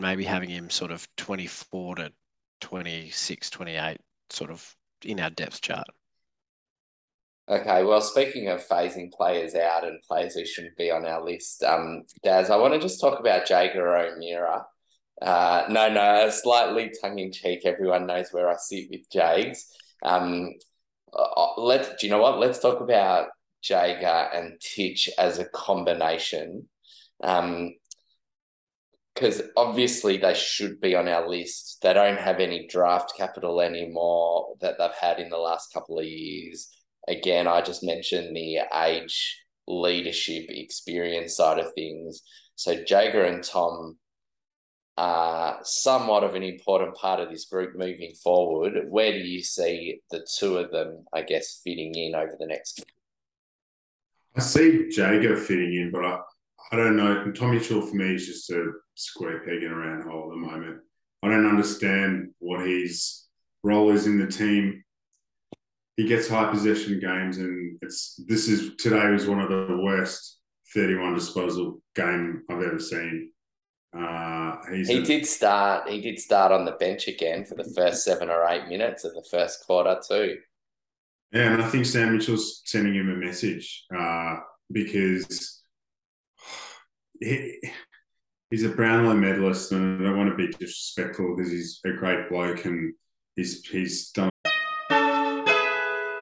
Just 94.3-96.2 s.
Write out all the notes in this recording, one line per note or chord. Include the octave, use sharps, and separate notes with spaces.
D#5
C#4 A4
G#4 B4 E5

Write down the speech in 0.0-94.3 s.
maybe having him sort of 24 to 26, 28, sort of in our depth chart. Okay, well, speaking of phasing players out and players who shouldn't be on our list, um, Daz, I want to just talk about Jaeger O'Meara. Uh, no, no, slightly tongue in cheek. Everyone knows where I sit with Jags. Um, uh, let's, do you know what? Let's talk about Jaeger and Titch as a combination. Um, because obviously they should be on our list. They don't have any draft capital anymore that they've had in the last couple of years. Again, I just mentioned the age, leadership, experience side of things. So Jaeger and Tom are somewhat of an important part of this group moving forward. Where do you see the two of them, I guess, fitting in over the next? I see Jaeger fitting in, but I, I don't know. Tommy Mitchell for me is just a square peg in a round hole at the moment. I don't understand what his role is in the team. He gets high possession games, and it's this is today was one of the worst 31 disposal game I've ever seen. Uh, he a, did start. He did start on the bench again for the first seven or eight minutes of the first quarter too. Yeah, and I think Sam Mitchell's sending him a message uh, because he, he's a Brownlow medalist, and I don't want to be disrespectful because he's a great bloke and he's he's done